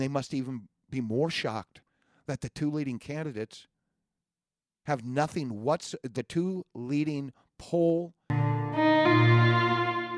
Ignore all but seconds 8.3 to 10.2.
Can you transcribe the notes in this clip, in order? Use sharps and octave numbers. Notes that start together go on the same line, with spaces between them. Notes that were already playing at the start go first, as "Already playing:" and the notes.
Already playing: A#2 D3
D#4
A#2 F4